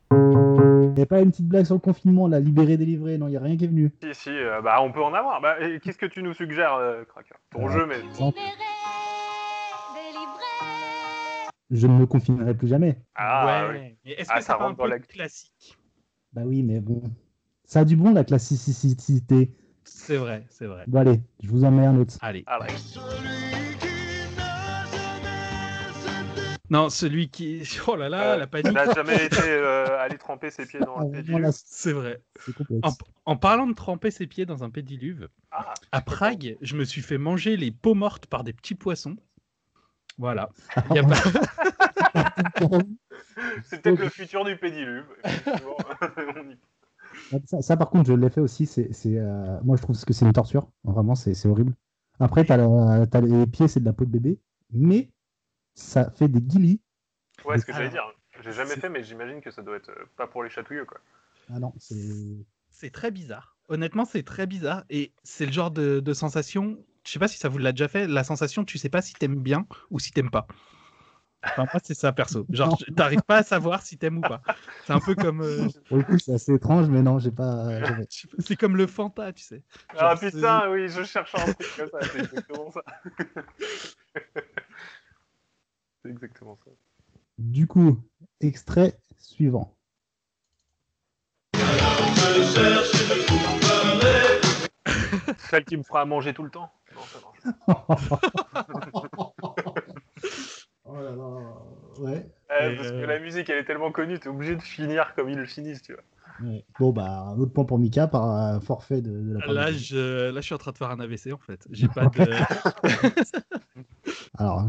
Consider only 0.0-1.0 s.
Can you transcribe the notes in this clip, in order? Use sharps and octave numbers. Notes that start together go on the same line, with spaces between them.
C#3
C#3
C#3